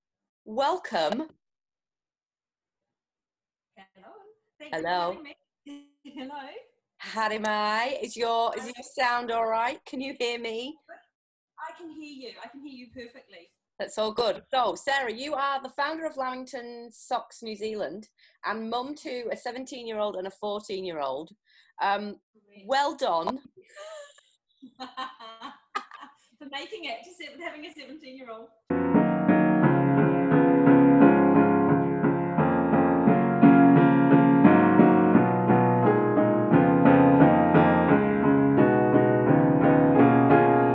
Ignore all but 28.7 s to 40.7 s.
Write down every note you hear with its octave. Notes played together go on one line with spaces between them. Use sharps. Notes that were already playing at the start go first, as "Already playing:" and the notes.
Already playing: F#2 F3 B3 F#4
D#3 F#3 A#3 D#4
D#3 F#3 A#3 D#4
C#2 C#3 F3
C#2 C#3 F3
C#2 C#3 F3 B3
C#2 C#3 F3 B3
G#2 F3 G#3 C#4 F4
G#2 F3 G#3 C#4 F4
C#2 C#3 F3
C#2 C#3 F3
F2 F3 A#3 C#4
F2 F3 A#3 C#4
C#3 F#3 A#3 C#4 F4
C#3 F#3 A#3 C#4 F4
C#3 F3 A#3
C#3 F3 A#3
G#2 F#3 A#3 D#4 F#4
G#2 F#3 A#3 D#4 F#4
B2 F#3 B3 F4
B2 F#3 B3 F4
A#2 G#3 D#4 G#4
A#2 G#3 D#4 G#4
F2 C#3 F3 B3 F4
F2 C#3 F3 B3 F4
F2 F3 A#3 D#4
F2 F3 A#3 D#4
C#2 C#3 G#3
C#2 C#3 G#3
B2 G#3 B3 D#4 F#4
B2 G#3 B3 D#4 F#4
D#2 C#3 F3 B3 D#4
D#2 C#3 F3 B3 D#4
B2 A#3 C#4 F4 G#4
B2 A#3 C#4 F4 G#4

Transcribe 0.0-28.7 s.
Welcome. Hello. Thank Hello. You for me. Hello. Haere mai, is your is your sound all right? Can you hear me? I can hear you. I can hear you perfectly. That's all good. So, Sarah, you are the founder of Lamington Socks New Zealand and mum to a 17 year old and a 14 year old. Um, well done. for making it to having a 17 year old.